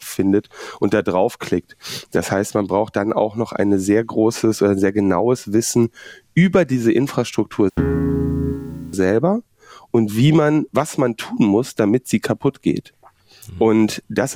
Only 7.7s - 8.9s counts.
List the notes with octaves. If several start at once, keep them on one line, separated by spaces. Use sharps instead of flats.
E2 C#3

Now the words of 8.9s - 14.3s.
selber und wie man, was man tun muss, damit sie kaputt geht. Und das